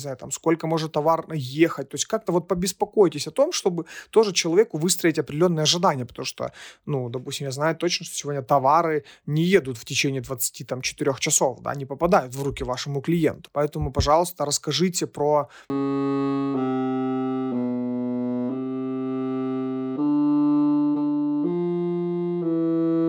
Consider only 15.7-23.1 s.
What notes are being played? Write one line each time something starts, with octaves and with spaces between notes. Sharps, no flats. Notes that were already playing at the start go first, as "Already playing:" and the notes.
Already playing: C#3
C3
B2
C3
D3
D3
F3
E3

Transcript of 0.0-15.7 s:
знаю, там, сколько может товар ехать, то есть как-то вот побеспокойтесь о том, чтобы тоже человеку выстроить определенные ожидания, потому что, ну, допустим, я знают точно, что сегодня товары не едут в течение 24 часов, да, не попадают в руки вашему клиенту. Поэтому, пожалуйста, расскажите про